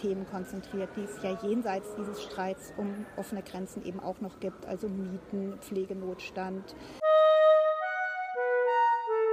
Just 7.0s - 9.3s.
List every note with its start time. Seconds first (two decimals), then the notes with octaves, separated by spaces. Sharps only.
7.01 D#5
7.81 F#5
8.35 B4
8.66 A#5
9.07 A4